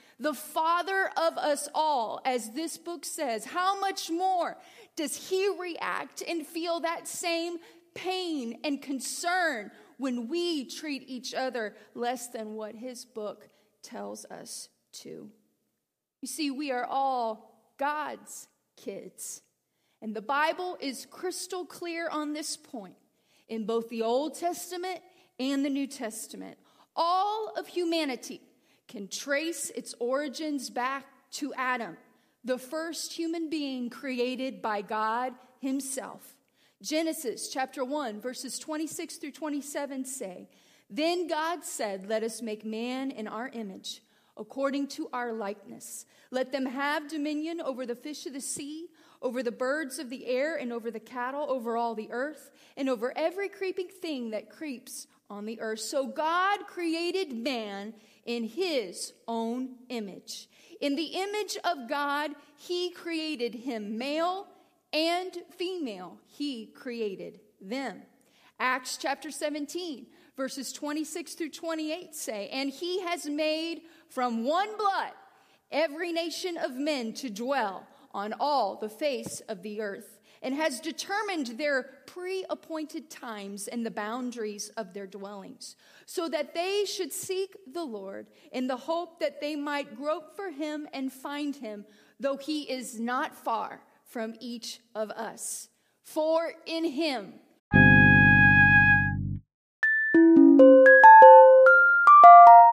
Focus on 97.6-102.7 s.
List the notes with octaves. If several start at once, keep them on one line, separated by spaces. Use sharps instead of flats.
G1 C3 G#5
A6
E4
C#4
C5
G#6
A5
C5
F6
D6
F5
A#5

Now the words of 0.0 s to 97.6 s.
the Father of us all, as this book says, how much more does He react and feel that same pain and concern when we treat each other less than what His book tells us to? You see, we are all God's kids. And the Bible is crystal clear on this point in both the Old Testament and the New Testament. All of humanity can trace its origins back to Adam, the first human being created by God Himself. Genesis chapter 1, verses 26 through 27 say, Then God said, Let us make man in our image according to our likeness. Let them have dominion over the fish of the sea, over the birds of the air, and over the cattle, over all the earth, and over every creeping thing that creeps on the earth. So God created man in his own image. In the image of God, he created him male and female. He created them. Acts chapter 17, verses 26 through 28 say, And he has made from one blood every nation of men to dwell on all the face of the earth, and has determined their pre appointed times and the boundaries of their dwellings, so that they should seek the Lord in the hope that they might grope for him and find him, though he is not far from each of us. For in him,